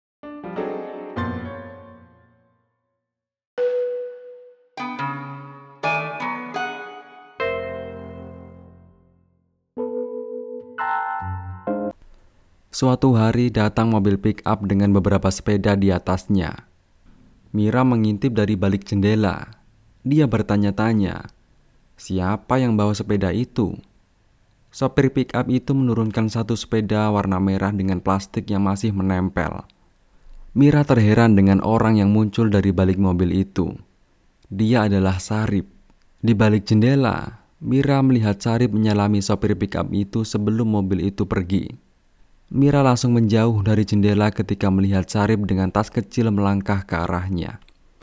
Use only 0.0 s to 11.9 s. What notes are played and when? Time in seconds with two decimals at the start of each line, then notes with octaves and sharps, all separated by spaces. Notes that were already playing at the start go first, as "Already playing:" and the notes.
0.23 D4
0.43 F3 G3
0.56 F#3 C4 D4 D#4 G#4 A4
1.16 F2 A#2 B3 C6 G6 A6
1.45 C#5
3.58 B4
4.77 B3 G5
4.99 C#3
5.83 D#3 A3 D5 G#5
6.20 F#3 B3
6.54 G#4 F#5
7.40 F1 A#4 C5 E5
9.77 B3 A4 B4
10.78 G5 A5 A#5 C6 E6 F#6
11.22 F#2
11.67 G#3 D4 D#4 C5 F5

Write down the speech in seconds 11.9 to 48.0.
Suatu hari datang mobil pick up dengan beberapa sepeda di atasnya. Mira mengintip dari balik jendela. Dia bertanya-tanya, siapa yang bawa sepeda itu? Sopir pick up itu menurunkan satu sepeda warna merah dengan plastik yang masih menempel. Mira terheran dengan orang yang muncul dari balik mobil itu. Dia adalah Sarip. Di balik jendela, Mira melihat Sarip menyalami sopir pick up itu sebelum mobil itu pergi. Mira langsung menjauh dari jendela ketika melihat Sarip dengan tas kecil melangkah ke arahnya.